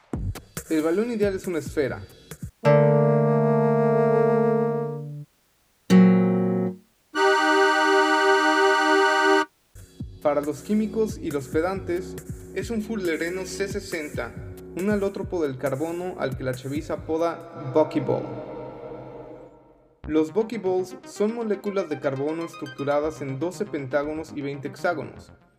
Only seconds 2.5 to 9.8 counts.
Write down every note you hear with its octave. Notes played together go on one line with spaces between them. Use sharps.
D3 A3 A#3
A#2 F#3 C4
D#4 G4 F#6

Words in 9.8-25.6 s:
Para los químicos y los pedantes, es un fullereno C60, un alótropo del carbono al que la chaviza apoda Buckyball. Los Buckyballs son moléculas de carbono estructuradas en 12 pentágonos y 20 hexágonos,